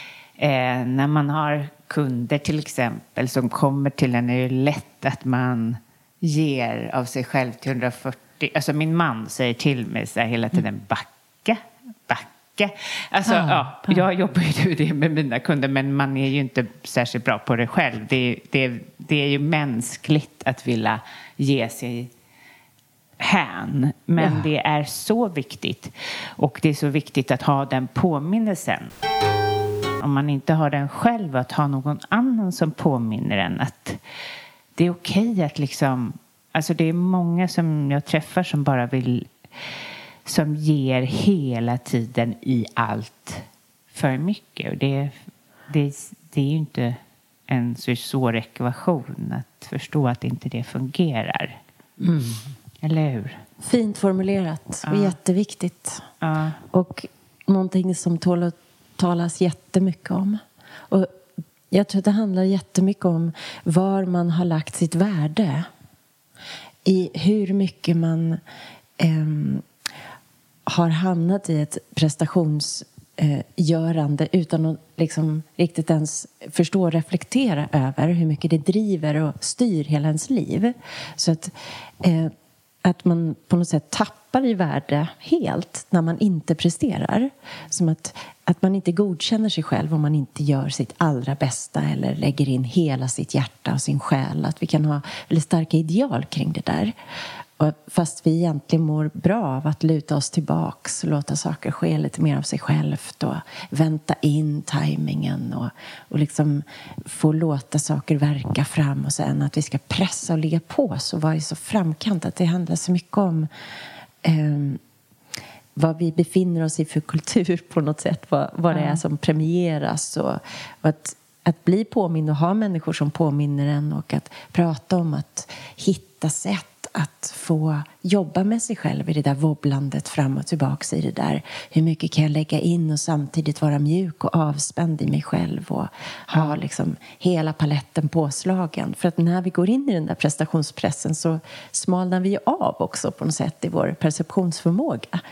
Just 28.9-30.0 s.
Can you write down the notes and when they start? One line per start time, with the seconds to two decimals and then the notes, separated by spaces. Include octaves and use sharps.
29.03 A3 G5
29.21 G#2 G4
29.82 C#4 F#4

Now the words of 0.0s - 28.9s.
Eh, när man har kunder till exempel som kommer till en är det lätt att man ger av sig själv till 140. Alltså min man säger till mig så här hela tiden backa, backa. Alltså, ah, ja, ah. jag jobbar ju det med mina kunder men man är ju inte särskilt bra på det själv. Det, det, det är ju mänskligt att vilja ge sig hän. Men ja. det är så viktigt. Och det är så viktigt att ha den påminnelsen.